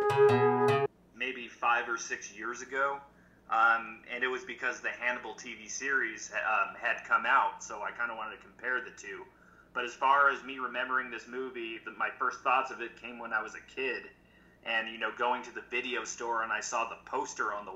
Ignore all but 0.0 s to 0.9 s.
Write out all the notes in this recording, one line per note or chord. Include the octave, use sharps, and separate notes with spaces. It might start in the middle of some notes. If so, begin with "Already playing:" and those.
Already playing: G#4
C#3
B2
C#3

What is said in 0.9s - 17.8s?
maybe five or six years ago, um, and it was because the Hannibal TV series um, had come out. So I kind of wanted to compare the two. But as far as me remembering this movie, the, my first thoughts of it came when I was a kid and you know going to the video store and I saw the poster on the